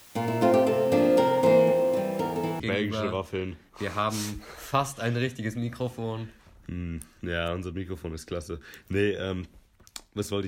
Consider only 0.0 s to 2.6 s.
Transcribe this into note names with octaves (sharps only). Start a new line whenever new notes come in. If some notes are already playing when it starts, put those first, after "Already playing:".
A#2 F4
E4
A3 C4 F4
G4
C3 A4
F3 A#3 D4
C3 A#4
E3 A#3 C5
F2
E3 G3
E2 A#4
A4
E3